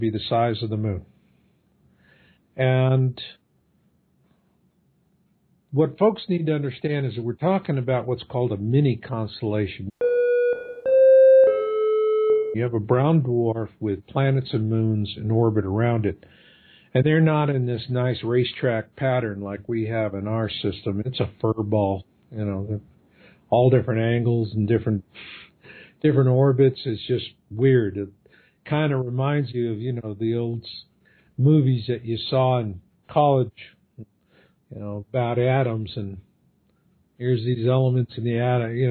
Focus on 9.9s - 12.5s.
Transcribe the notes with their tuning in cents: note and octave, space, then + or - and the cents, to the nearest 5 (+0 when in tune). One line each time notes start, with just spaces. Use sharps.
B4 -30
C5 +15
A4 -30